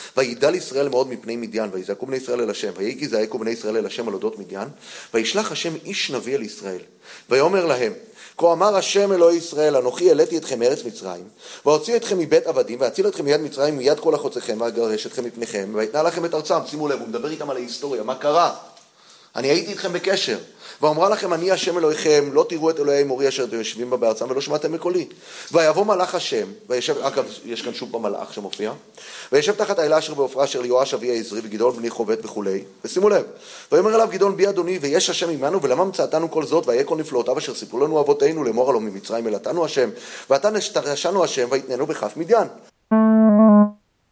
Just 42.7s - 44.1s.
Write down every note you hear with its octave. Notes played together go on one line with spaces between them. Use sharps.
A3
G#3
A3
G#3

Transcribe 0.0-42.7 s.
וידל ישראל מאוד מפני מדיין, ויזעקו בני ישראל אל השם, ויהי כי זעקו בני ישראל אל השם על אודות מדיין, וישלח השם איש נביא אל ישראל, ויאמר להם כה אמר השם אלוהי ישראל, אנוכי העליתי אתכם מארץ מצרים, ואוציא אתכם מבית עבדים, ואציל אתכם מיד מצרים מיד כל החוצכם, ואגרש אתכם מפניכם, ואתנה לכם את ארצם. שימו לב, הוא מדבר איתם על ההיסטוריה, מה קרה? אני הייתי איתכם בקשר. ואמרה לכם, אני השם אלוהיכם, לא תראו את אלוהי מורי אשר אתם יושבים בה בארצם ולא שמעתם בקולי. ויבוא מלאך השם, וישב, אגב, יש כאן שוב במלאך שמופיע, וישב תחת האלה אשר בעופרה אשר ליואש אבי העזרי וגדעון בני חובט וכולי, ושימו לב, ויאמר אליו גדעון בי אדוני ויש השם עמנו ולמה מצאתנו כל זאת והיה כל נפלאותיו אשר סיפרו לנו אבותינו לאמור הלא ממצרים אלתנו השם ועתה נשתרשנו השם ויתננו בכף מדיין